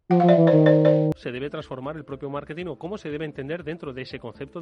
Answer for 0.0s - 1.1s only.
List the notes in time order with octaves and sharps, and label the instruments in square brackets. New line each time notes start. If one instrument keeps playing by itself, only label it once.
[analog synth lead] F3 [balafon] F#5
[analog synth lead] F3 [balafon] F5
[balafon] D5 E5
[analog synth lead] E3
[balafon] C5 D5
[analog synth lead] D#3
[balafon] C5 D5
C5 D5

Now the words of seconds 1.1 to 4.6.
se debe transformar el propio marketing o cómo se debe entender dentro de ese concepto